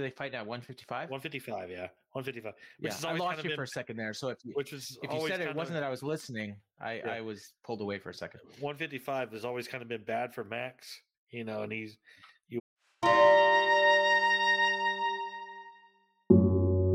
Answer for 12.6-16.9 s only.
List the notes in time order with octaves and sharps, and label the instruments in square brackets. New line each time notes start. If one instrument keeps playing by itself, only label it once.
[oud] G3 F4 [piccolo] A#5
[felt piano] F#2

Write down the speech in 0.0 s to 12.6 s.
they fight now? 155. 155, yeah, 155. Yeah, has I lost kind of you been, for a second there. So if you, which is if you said it wasn't of, that I was listening, I Yeah. I was pulled away for a second. 155 has always kind of been bad for Max. you know, and he's you,